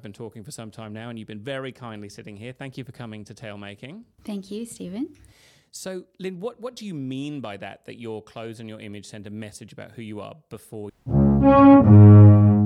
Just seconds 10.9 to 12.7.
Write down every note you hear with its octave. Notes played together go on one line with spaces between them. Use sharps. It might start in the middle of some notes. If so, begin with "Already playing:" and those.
C#2
C#4
G#2